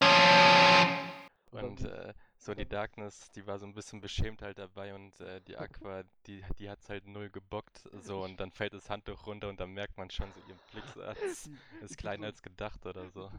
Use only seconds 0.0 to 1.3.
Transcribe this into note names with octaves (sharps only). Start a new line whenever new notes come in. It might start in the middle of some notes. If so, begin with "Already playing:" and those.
F3 C#4